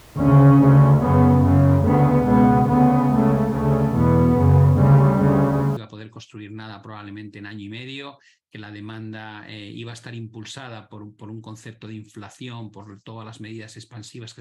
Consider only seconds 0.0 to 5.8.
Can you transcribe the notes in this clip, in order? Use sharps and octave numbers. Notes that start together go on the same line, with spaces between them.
D2 C#3 C#4
D2 C#3
F#2 C#3 B3
F#2 C#3
D2 C#3 B3
C#2 B2 B3
D2 C#3 B3
C#2 C#3 A3
D2 C#3 A3
E2 B2 B3
F#2 C#3
D2 C#3 G3
D2 C#3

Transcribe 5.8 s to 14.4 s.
iba a poder construir nada probablemente en año y medio, que la demanda eh, iba a estar impulsada por, por, un concepto de inflación, por todas las medidas expansivas que